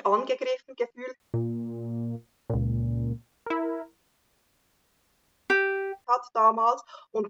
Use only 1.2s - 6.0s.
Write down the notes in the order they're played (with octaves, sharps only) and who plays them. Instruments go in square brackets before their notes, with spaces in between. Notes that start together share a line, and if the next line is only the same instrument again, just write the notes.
[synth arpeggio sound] A#2
C#2 A#2
E4 A#4
[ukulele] G4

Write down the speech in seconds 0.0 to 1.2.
angegriffen gefühlt